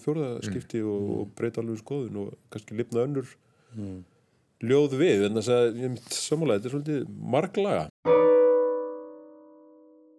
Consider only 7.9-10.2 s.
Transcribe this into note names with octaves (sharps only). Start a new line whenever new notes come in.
D#4 B4 C#5 D5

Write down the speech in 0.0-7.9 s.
fjórða skipti og, og breyta alveg skoðun og kannski lifna önnur ljóð við. En þess að sammála þetta er svolítið marglaga.